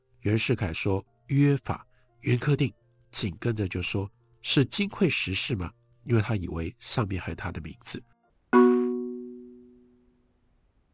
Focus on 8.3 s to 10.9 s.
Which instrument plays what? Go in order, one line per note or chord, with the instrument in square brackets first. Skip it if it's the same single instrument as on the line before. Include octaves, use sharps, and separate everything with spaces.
[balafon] B3 F#4 B5 C#6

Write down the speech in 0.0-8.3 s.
袁世凯说约法。袁克定紧跟着就说：“是金匮实事吗？”因为他以为上面还有他的名字。